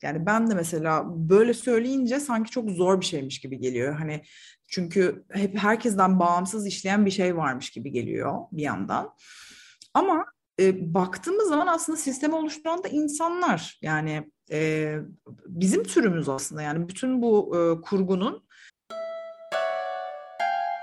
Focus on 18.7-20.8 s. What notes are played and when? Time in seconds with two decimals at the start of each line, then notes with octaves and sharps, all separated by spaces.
18.90 E5
19.52 C#5 D5 E5 F#5
20.39 F5 G5 G#5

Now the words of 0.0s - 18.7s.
Yani ben de mesela böyle söyleyince sanki çok zor bir şeymiş gibi geliyor. Hani çünkü hep herkesten bağımsız işleyen bir şey varmış gibi geliyor bir yandan. Ama e, baktığımız zaman aslında sistemi oluşturan da insanlar. Yani e, bizim türümüz aslında. Yani bütün bu e, kurgunun